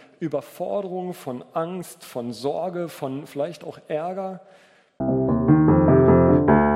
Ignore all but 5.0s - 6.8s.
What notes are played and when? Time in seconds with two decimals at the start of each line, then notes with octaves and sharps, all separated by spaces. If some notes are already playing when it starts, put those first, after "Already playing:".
Already playing: C2
5.08 C3
5.28 D#2
5.48 D#3
5.68 F2
5.88 C3
6.08 F2
6.28 D3
6.48 D2